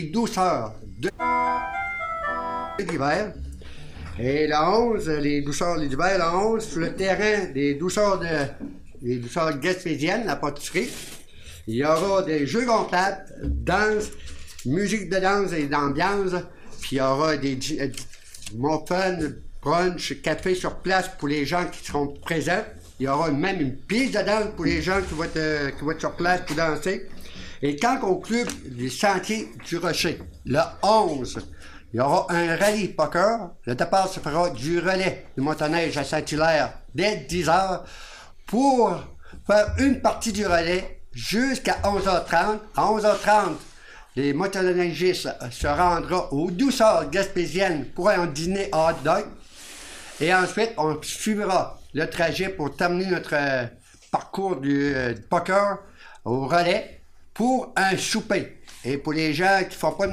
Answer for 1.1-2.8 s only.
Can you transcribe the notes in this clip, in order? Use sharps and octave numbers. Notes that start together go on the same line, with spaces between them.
B3 E4 F5
G5
F5
E5
D5
G3 B3 E4 E5